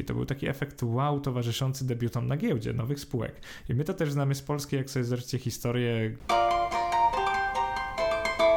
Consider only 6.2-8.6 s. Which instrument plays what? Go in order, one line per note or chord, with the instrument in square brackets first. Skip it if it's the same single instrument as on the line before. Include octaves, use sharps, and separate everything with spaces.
[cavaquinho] F4 A#4 D5 D6
C6
F4 A#4 D5 C6
A#5
G4 C5 A5
D6
C6
G4 C5 A#5
C6
E4 A4 C5 C6
D6
C6
E4 A4 D6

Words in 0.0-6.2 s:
to był taki efekt wow towarzyszący debiutom na giełdzie nowych spółek. I my to też znamy z Polski, jak sobie zobaczycie historię